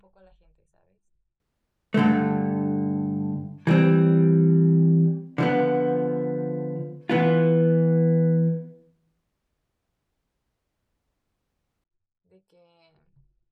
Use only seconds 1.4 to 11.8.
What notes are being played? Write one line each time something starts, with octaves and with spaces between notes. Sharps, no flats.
G2 D3 A3
E3 G3 C4
D3 F3 B3
E3 B3 F4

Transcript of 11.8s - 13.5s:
De que...